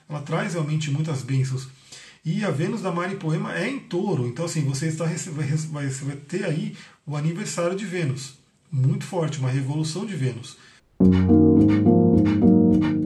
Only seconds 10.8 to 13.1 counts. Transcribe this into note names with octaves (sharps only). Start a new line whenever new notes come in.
F#2
D#3 A#3
G#2
F3 A#3
G#2
F#3 A#3 D#4
D#3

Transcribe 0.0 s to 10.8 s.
Ela traz realmente muitas bênçãos. E a Vênus da Mari Poema é em touro. Então, assim, você, está, vai, você vai ter aí o aniversário de Vênus. Muito forte, uma revolução de Vênus.